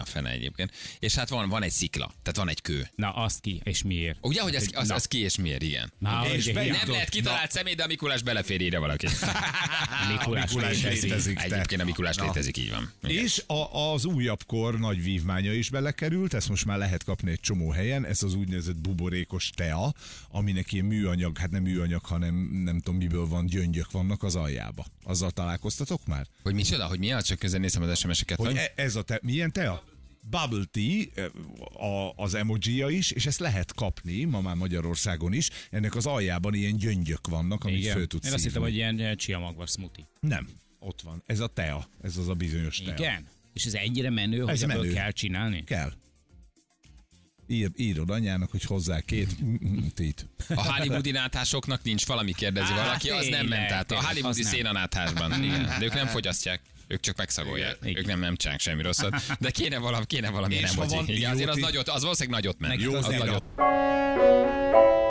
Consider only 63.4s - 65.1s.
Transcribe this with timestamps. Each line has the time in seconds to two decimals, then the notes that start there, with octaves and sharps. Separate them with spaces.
63.58 C#4 A4 D5 F#5 C#6
64.16 B3 F#4 A4 C#5
64.44 C#4
64.73 E4 A4 C#5 E5 G5 B5